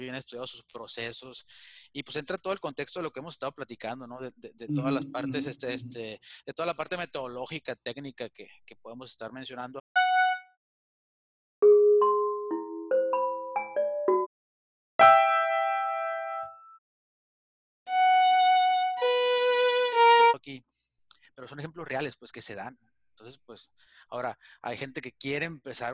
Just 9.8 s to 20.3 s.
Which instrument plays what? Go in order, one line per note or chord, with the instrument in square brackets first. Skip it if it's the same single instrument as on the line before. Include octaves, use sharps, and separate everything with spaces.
[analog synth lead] F#5
[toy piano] G#4
C6
E4
C5
B5
G#5
D5
F#4
[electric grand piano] E5 G5 E6
[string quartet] F#5
B4
A#4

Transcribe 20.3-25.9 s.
aquí, pero son ejemplos reales, pues que se dan. Entonces, pues ahora hay gente que quiere empezar